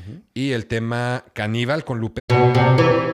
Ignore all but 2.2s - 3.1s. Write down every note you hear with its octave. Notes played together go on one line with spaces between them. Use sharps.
B2
C3
E3